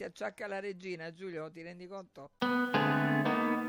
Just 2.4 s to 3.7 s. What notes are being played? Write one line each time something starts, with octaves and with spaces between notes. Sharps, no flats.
B3
D3 G#3 A3 B3 C4 G#4
A#3 B3 D#4